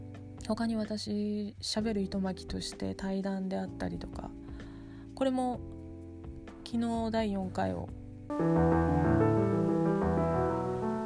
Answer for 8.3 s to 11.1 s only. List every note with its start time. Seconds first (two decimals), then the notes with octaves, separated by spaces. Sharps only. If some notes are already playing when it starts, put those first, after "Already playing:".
Already playing: D4
8.39 E3
8.56 E2
8.72 E2
8.88 D3
9.04 A2
9.20 A4
9.37 G3
9.53 E3
9.69 E3
9.85 G3
10.01 E2
10.17 E4
10.34 B2
10.50 F#3
10.66 F#4
10.82 A3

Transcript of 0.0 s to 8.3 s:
他に私しゃべる糸巻きとして対談であったりとかこれも 昨日第4回を